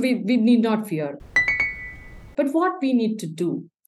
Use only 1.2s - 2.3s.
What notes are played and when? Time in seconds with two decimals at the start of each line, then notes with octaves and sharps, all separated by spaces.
1.36 B6
1.48 C#7
1.60 C#7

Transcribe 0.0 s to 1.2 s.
We we need not fear.